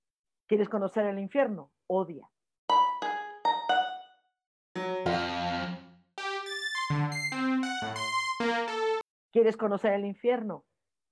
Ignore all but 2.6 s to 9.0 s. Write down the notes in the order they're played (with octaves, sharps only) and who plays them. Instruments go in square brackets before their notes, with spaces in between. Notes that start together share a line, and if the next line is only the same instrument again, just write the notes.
[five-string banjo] B5
G#4
A#5
F#5
[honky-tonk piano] F#3
[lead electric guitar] F2 [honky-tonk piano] F4
[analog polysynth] G4
A6
C6
D3
C7
C4
F#5
A2
C6
A#3
A4